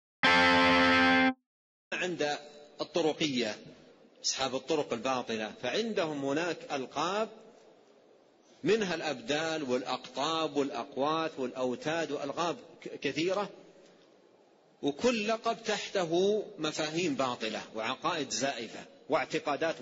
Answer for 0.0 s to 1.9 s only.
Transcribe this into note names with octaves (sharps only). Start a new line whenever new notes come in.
C4 A4